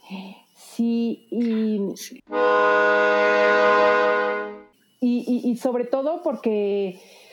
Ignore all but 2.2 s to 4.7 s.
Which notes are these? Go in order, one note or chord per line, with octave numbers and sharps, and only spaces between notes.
G#3 B3 D#4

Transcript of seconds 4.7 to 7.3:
y, y, sobre todo porque,